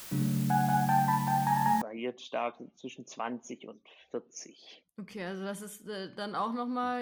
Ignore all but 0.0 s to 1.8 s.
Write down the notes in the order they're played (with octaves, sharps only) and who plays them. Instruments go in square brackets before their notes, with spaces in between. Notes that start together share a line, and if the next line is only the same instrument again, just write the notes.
[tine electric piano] C#3 F#3 A3 D4
[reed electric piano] F#5 G#5
F#5 G#5
G5 A5
A5 B5
G5 A5
G#5 A#5
A5
[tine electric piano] A3 [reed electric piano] G#5 A#5